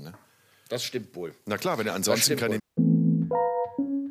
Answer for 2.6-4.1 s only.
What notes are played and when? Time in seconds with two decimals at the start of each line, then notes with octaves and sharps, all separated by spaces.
2.77 E3 A3 B3 C4
3.31 B4 F5 A#5
3.79 C#4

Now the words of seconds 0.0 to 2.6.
Ne? Das stimmt wohl. Na klar, wenn er ansonsten keine wohl.